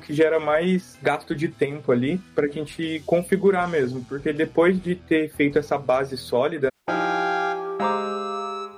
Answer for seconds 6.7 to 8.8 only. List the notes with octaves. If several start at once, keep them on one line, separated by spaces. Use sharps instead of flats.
F3 D#4 E4 G4 F5 G5 G#5
G#3 C5 F5 A#5 D6 E6